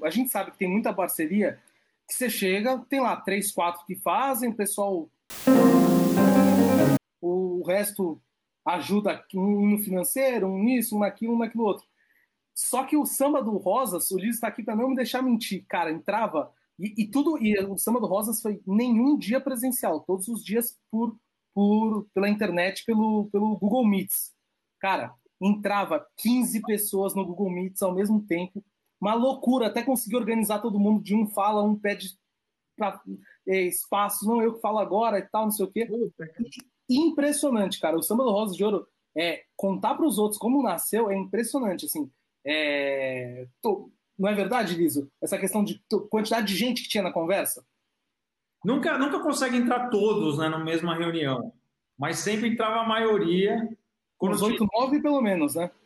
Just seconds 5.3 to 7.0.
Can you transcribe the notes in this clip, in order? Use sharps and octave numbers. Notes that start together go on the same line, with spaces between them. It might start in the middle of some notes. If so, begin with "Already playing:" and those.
C4
C2 C3 F3 G#3 A#3
G2 G3 C4
C#4
C4
C#4
A#3
C4
C#3 G#3 D#4